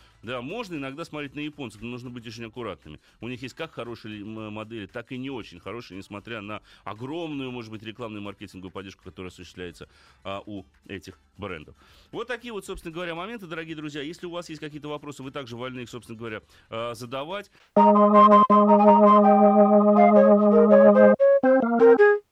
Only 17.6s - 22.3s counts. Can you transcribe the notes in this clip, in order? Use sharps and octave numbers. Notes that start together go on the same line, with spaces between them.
G#3 A#5
C6
C6
C6
G#3 C6
A#5
G#5
A#5
C6
G5
F5
C#5
A#4
C#5
C5
C#5
C4 C5
A#3
C4 A#4
G#4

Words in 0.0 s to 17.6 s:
Да, можно иногда смотреть на японцев, но нужно быть очень аккуратными. У них есть как хорошие модели, так и не очень хорошие, несмотря на огромную, может быть, рекламную маркетинговую поддержку, которая осуществляется а, у этих брендов. Вот такие вот, собственно говоря, моменты, дорогие друзья. Если у вас есть какие-то вопросы, вы также вольны их, собственно говоря, а, задавать.